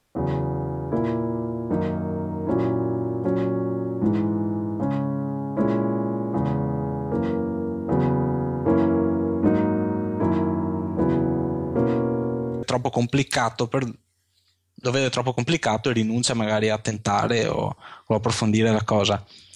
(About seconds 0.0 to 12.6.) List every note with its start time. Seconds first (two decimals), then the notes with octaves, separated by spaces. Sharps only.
0.15 E2 C#3 F#3
0.92 A#2 A#3 E4
1.70 F#2 D#3 A#3 D#4
2.47 A#2 F#3 C#4 E4
3.24 A#2 F#3 C#4
4.02 G#2 E3 G#3
4.79 C#3 G#3 C#4
5.57 A#2 G#3 C#4 E4
6.33 E2 C#3 G#3
7.11 F#2 E3 A#3 C#4
7.88 E2 C#3 F#3 B3
8.65 F#2 E3 A#3 C#4 E4
9.43 G#2 F#3 A#3 D#4
10.20 F#2 D#3 A#3 E4
10.97 E2 C#3 F#3 B3 E4
11.74 B2 A#3 C#4 E4